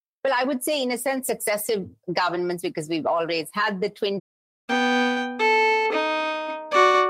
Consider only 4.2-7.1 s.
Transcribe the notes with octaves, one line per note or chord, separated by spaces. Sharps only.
B3 G5
A4
D#4
F#4 D5